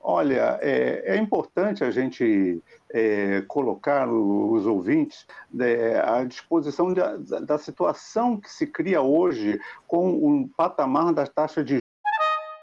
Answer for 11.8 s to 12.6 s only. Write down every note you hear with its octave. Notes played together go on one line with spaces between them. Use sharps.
G#5
A5
D#5